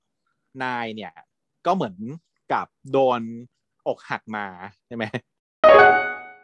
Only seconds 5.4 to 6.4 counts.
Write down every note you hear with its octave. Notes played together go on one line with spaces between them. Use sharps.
D#5
C#5
G#4
F#5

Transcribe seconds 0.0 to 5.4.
นายเนี่ยก็เหมือนกับโดนอกหักมาใช่ไหม